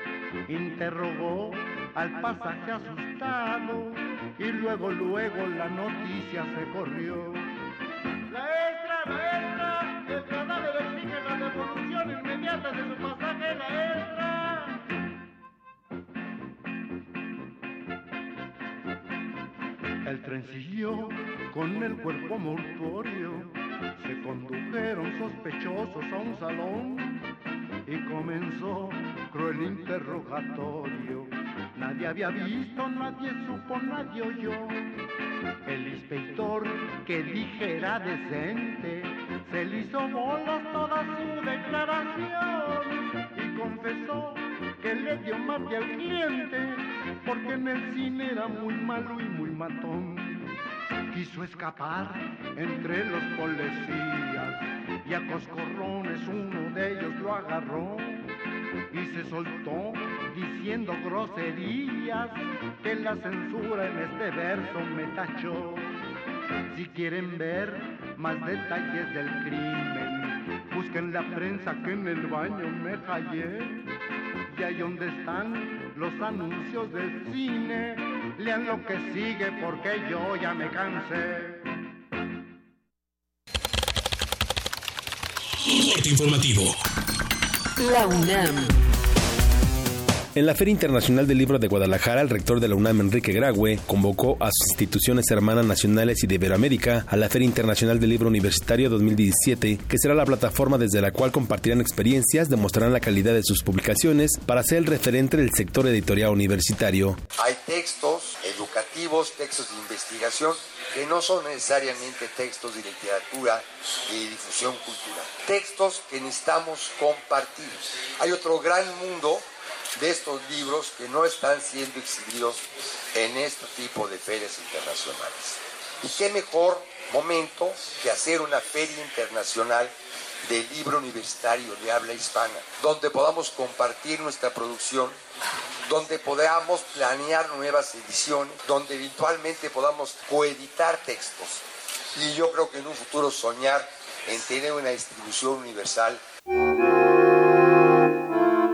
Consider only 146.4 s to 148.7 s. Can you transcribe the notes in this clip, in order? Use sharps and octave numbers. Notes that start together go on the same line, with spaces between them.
D#2 F#4 G5
D#3 C4 F4 F#4 G#5
A3 E4 F4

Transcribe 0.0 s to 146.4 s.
Interrogó al pasaje asustado y luego, luego la noticia se corrió. La extra, la extra, el cadáver exige la devolución inmediata de su pasaje, la extra. El tren siguió con el cuerpo mortuorio. Se condujeron sospechosos a un salón y comenzó cruel interrogatorio. Nadie había visto, nadie supo, nadie oyó. El inspector que dijera decente se le hizo bolas toda su declaración y confesó que le dio mate al cliente porque en el cine era muy malo y muy matón. Quiso escapar entre los policías y a coscorrones uno de ellos lo agarró y se soltó diciendo groserías que la censura en este verso me tachó. Si quieren ver más detalles del crimen, busquen la prensa que en el baño me hallé. Y ahí donde están los anuncios del cine, lean lo que sigue porque yo ya me cansé. Corte informativo. La UNAM. En la Feria Internacional del Libro de Guadalajara, el rector de la UNAM, Enrique Graue, convocó a sus instituciones hermanas nacionales y de Iberoamérica a la Feria Internacional del Libro Universitario 2017, que será la plataforma desde la cual compartirán experiencias, demostrarán la calidad de sus publicaciones para ser el referente del sector editorial universitario. Hay textos educativos, textos de investigación, que no son necesariamente textos de literatura y difusión cultural. Textos que necesitamos compartir. Hay otro gran mundo de estos libros que no están siendo exhibidos en este tipo de ferias internacionales. Y qué mejor momento que hacer una feria internacional de libro universitario de habla hispana, donde podamos compartir nuestra producción, donde podamos planear nuevas ediciones, donde eventualmente podamos coeditar textos. Y yo creo que en un futuro soñar en tener una distribución universal